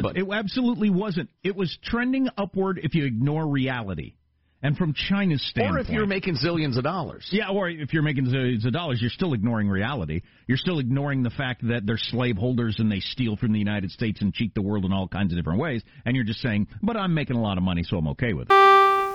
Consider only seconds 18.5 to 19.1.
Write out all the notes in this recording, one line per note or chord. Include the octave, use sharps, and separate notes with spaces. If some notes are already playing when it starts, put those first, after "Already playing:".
Already playing: G4